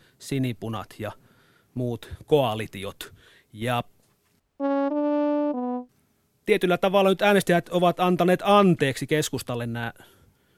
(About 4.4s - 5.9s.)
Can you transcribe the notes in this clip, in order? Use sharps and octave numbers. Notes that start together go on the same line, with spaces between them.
C#4
D4
B3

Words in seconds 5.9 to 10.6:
tietyllä tavalla nyt äänestäjät ovat antaneet anteeksi keskustalle nämä